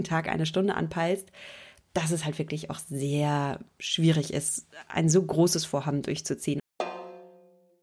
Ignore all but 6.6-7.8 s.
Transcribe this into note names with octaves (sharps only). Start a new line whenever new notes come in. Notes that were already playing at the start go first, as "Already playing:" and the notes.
F3 F#3